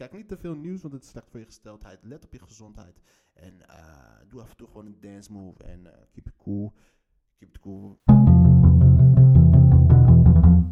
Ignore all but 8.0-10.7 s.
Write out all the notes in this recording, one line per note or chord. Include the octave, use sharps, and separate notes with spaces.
C3 G#3
E2 F3
C3
E2
C3
C3
C3
E2 E3
C3
E2
B2 D3
E2 E3
E2 F3
E3
E2 F3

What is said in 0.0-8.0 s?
Kijk niet te veel nieuws. Want het is slecht voor je gesteldheid. Let op je gezondheid. En doe af en toe gewoon een dance move. En keep it cool. Keep it cool.